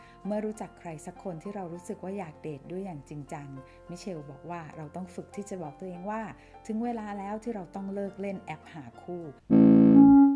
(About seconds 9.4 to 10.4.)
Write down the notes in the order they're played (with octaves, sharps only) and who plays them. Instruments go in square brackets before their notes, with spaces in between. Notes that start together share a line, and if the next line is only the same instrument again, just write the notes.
[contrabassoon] A1
[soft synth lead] C#4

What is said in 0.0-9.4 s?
เมื่อรู้จักใครสักคนที่เรารู้สึกว่าอยากเดทด้วยอย่างจริงจังมิเชลบอกว่าเราต้องฝึกที่จะบอกตัวเองว่าถึงเวลาแล้วที่เราต้องเลิกเล่นแอปหาคู่